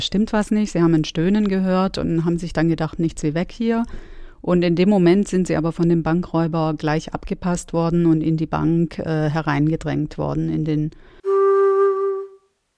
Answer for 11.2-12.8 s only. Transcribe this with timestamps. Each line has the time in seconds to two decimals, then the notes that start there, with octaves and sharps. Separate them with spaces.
11.25 G4